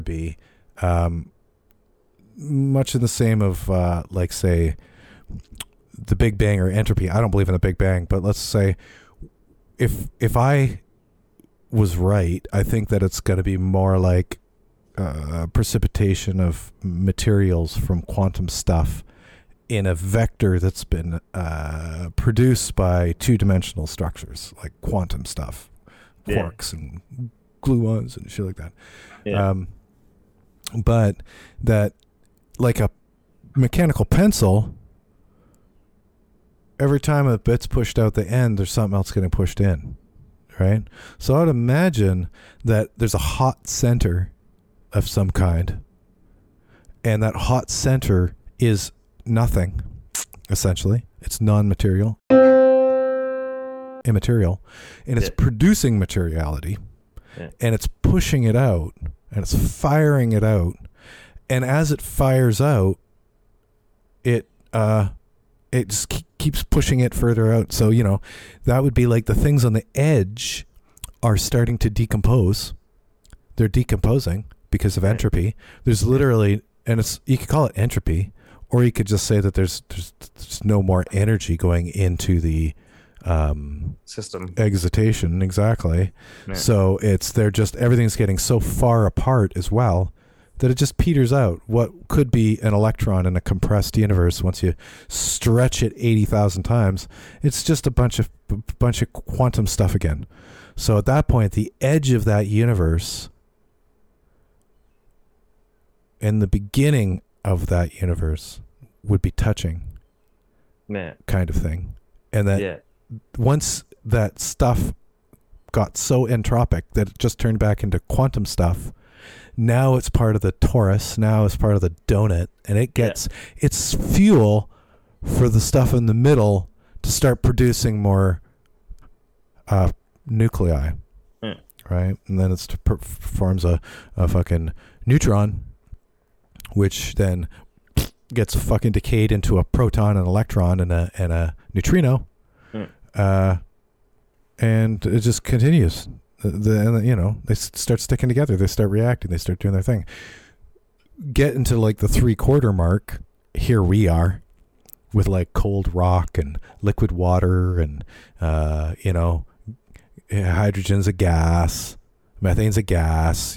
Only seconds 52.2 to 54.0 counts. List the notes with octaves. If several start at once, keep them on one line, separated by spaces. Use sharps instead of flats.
C4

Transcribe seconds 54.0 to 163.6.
immaterial, and it's Yeah. producing materiality, Yeah. and it's pushing it out, and it's firing it out, and as it fires out, it uh, it just keeps pushing it further out. So you know, that would be like the things on the edge are starting to decompose. They're decomposing because of Right. entropy. There's literally, and it's you could call it entropy, or you could just say that there's there's, there's no more energy going into the um, system. excitation exactly. Yeah. So it's they're just everything's getting so far apart as well that it just peters out. What could be an electron in a compressed universe once you stretch it eighty thousand times, it's just a bunch of b- bunch of quantum stuff again. So at that point, the edge of that universe and the beginning of that universe would be touching, Yeah, kind of thing, and that yeah, once that stuff got so entropic that it just turned back into quantum stuff, now it's part of the torus, now it's part of the donut, and it Yeah. gets it's fuel for the stuff in the middle to start producing more uh, nuclei. Yeah. Right? And then it's per- forms a, a fucking neutron, which then gets fucking decayed into a proton, an electron, and a, and a neutrino uh, and it just continues. The, the and, you know they start sticking together. They start reacting. They start doing their thing. Get into like the three quarter mark. Here we are, with like cold rock and liquid water, and uh, you know, hydrogen's a gas, methane's a gas.